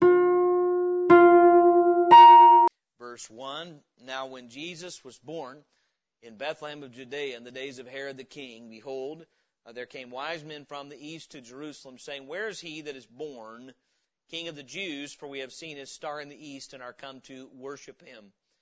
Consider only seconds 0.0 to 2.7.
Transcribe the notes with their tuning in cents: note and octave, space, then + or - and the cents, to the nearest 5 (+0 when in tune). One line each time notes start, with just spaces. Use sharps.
F4 +40
F4 -5
A#5 +15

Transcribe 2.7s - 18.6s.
verse 1. Now, when Jesus was born in Bethlehem of Judea in the days of Herod the king, behold, uh, there came wise men from the east to Jerusalem, saying, Where is he that is born, King of the Jews? For we have seen his star in the east and are come to worship him.